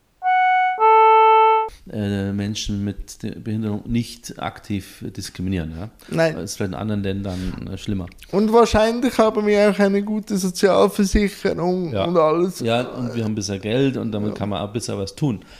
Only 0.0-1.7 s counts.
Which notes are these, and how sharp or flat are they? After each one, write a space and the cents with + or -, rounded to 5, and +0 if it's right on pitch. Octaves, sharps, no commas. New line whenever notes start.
F#5 +0
A4 +5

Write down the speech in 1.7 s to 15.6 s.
äh, Menschen mit Behinderung nicht aktiv diskriminieren. Ja? Nein. Das ist vielleicht in anderen Ländern äh, schlimmer. Und wahrscheinlich haben wir auch eine gute Sozialversicherung ja. und alles. Ja, und wir haben bisschen Geld und damit ja. kann man auch bisschen was tun.